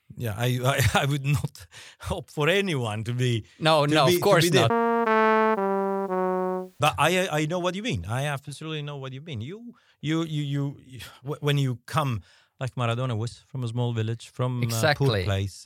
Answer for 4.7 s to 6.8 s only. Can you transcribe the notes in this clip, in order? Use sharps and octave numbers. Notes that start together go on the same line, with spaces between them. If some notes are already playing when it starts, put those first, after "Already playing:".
Already playing: A#3
A3
G3
F#3